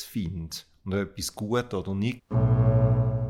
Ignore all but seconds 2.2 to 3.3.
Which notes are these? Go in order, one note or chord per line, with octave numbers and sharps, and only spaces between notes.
B1 A2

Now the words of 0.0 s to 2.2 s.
finde und ob etwas gut oder nicht